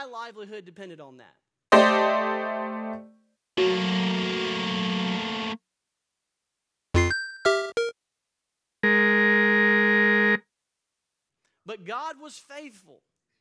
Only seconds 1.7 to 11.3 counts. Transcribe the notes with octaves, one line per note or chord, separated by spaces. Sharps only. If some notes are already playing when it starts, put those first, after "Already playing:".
A3 G4 C5 D5 D#5
F#3 A3 A#3 F#4
F2 F4 C7
G6
G4 E5 F6
A#4
G#3 A#4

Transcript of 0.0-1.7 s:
livelihood depended on that.